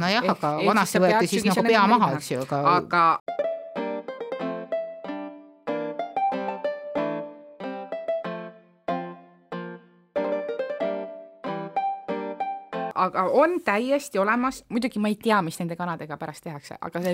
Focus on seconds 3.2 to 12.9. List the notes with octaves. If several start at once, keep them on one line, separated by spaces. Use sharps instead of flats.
F5
D5
E5
G3 A#3 D4
C5
A#4
C5
F3 A3 C4
E5
G3 D4
E3 A#3 D4
F5
G5
G3 C4 A5
A5
D5
E3 A3 D4
G3 C4
E5
E5
F3 A3
F3 C4 F5
F3 A#3
G3 A#3 D4 D5
C5
D5
A#4
C5
D5
G3 A#3 D4 E5
E3 G3 C4
G5
G3 A#3 D4
G5
F3 A3 C4